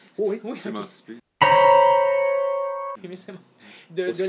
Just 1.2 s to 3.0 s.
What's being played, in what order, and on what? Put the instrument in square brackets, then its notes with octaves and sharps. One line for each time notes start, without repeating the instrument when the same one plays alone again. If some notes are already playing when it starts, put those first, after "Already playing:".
[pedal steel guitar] C5 C#5 A#5 B5